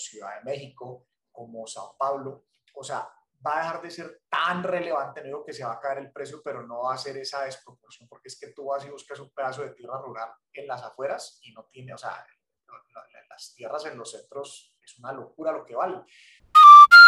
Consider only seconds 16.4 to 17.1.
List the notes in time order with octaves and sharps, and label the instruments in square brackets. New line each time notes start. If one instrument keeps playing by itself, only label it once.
[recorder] D#6
D6
F6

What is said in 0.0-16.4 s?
Ciudad de México, como Sao Paulo, o sea, va a dejar de ser tan relevante, no digo que se va a caer el precio, pero no va a ser esa desproporción, porque es que tú vas y buscas un pedazo de tierra rural en las afueras y no tiene, o sea, las tierras en los centros es una locura lo que vale.